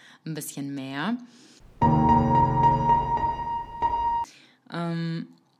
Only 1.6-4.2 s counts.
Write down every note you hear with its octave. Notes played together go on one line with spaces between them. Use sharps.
F1 D#2 D#3 A#3 A#5
A#5
A#5
A#5
A#5
A#5
A#5